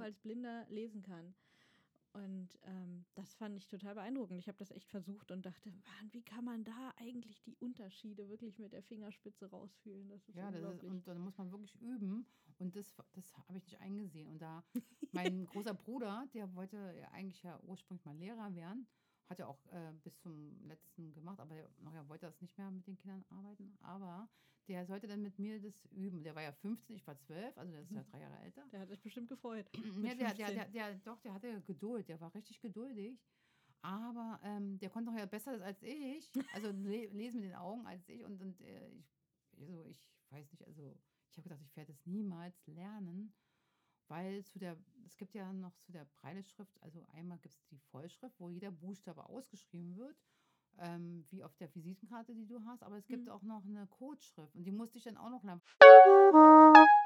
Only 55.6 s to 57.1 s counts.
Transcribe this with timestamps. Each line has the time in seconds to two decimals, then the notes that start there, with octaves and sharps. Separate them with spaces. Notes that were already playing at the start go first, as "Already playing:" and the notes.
55.81 A4 C#5 F#5
56.05 G4
56.32 D#4
56.75 G#5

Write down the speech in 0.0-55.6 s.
als Blinder lesen kann. Und ähm, das fand ich total beeindruckend. Ich habe das echt versucht und dachte, Mann, wie kann man da eigentlich die Unterschiede wirklich mit der Fingerspitze rausfühlen? Das ist Ja, das ist, und dann muss man wirklich üben. Und das, das habe ich nicht eingesehen. Und da mein großer Bruder, der wollte ja eigentlich ja ursprünglich mal Lehrer werden, hat ja auch äh, bis zum letzten gemacht, aber er, nachher wollte er das nicht mehr mit den Kindern arbeiten. Aber der sollte dann mit mir das üben. Der war ja 15, ich war 12, also der ist ja drei Jahre älter. der hat sich bestimmt gefreut. Ja, der, der, 15. der, der, doch, der hatte Geduld, der war richtig geduldig. Aber ähm, der konnte noch ja besser als ich, also le lesen mit den Augen als ich. Und, und äh, ich, also ich weiß nicht, also ich habe gedacht, ich werde es niemals lernen, weil zu der, es gibt ja noch zu der Breiteschrift, also einmal gibt es die Vollschrift, wo jeder Buchstabe ausgeschrieben wird, ähm, wie auf der Visitenkarte, die du hast. Aber es gibt Mhm. auch noch eine Codeschrift und die musste ich dann auch noch lernen,